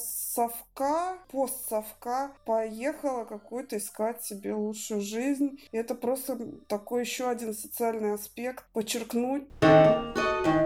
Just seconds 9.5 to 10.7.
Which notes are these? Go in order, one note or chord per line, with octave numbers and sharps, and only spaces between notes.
D3 D#3 C4 D#4 A4 F#5
A#3
F#4 A4 D#5
D#3 E3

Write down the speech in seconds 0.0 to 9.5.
совка, постсовка, поехала какую-то искать себе лучшую жизнь. И это просто такой еще один социальный аспект, подчеркнуть